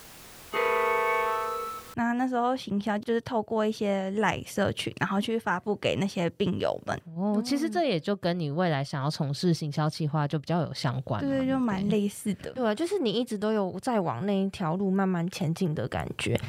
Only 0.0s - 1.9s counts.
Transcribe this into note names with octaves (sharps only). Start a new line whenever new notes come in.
A3 G#4 A#4 B4 C#7
E6